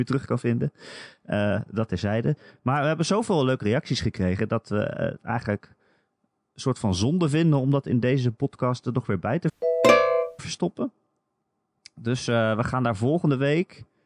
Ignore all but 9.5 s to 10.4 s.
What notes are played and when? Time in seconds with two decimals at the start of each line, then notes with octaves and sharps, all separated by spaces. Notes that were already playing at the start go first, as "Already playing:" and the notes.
9.62 B4 E5
9.85 C5 D5